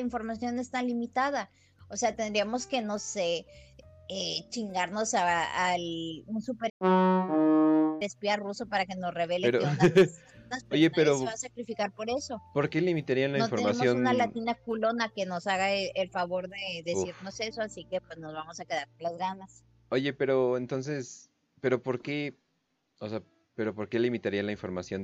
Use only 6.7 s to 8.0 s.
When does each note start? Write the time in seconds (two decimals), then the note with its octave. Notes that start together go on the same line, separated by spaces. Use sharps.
6.82 F#3
7.29 D#3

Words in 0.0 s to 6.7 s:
información está limitada. O sea, tendríamos que, no sé, eh, chingarnos a, al un super